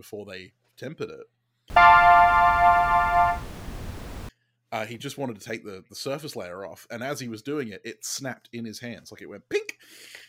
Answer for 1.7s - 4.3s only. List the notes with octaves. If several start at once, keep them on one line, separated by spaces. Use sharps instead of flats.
F5 A5 C6 D6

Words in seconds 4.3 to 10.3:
Uh, he just wanted to take the, the surface layer off, and as he was doing it, it snapped in his hands, like it went pink,